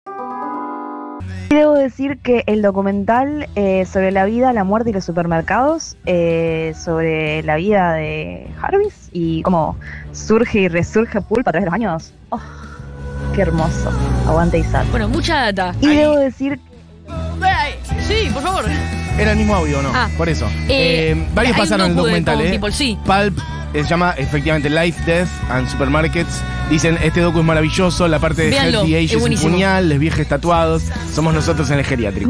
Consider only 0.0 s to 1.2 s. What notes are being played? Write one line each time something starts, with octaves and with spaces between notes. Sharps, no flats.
G4
B3
G#4
D4
F4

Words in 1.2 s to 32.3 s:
debo decir que el documental eh, sobre la vida, la muerte y los supermercados, eh, sobre la vida de Jarvis y cómo surge y resurge Pulp a través de los años. Oh, qué hermoso. Aguante y sal. Bueno, mucha data. Y debo decir Sí, por favor. Era el mismo audio, ¿no? Ah. Por eso. Eh, Eh, varios hay un pasaron el docu de documental, Common ¿eh? People, sí. Pulp eh, se llama efectivamente Life, Death and Supermarkets. Dicen, este docu es maravilloso, la parte de Véanlo, Healthy es Age es un buenísimo. puñal, les viajes tatuados, somos nosotros en el geriátrico.